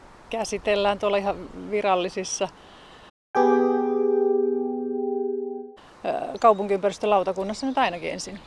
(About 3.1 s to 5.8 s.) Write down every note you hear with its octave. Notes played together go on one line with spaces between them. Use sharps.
B3 G4 G#4 G5